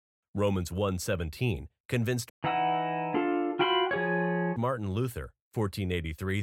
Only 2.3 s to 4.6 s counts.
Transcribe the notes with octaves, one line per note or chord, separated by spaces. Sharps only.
E3 D#4 E4 F#5 E6
D4 F4 A4
F4 F#4 G5 B5 C6
F3 G#4 C#5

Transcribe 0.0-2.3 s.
Romans 1:17 convinced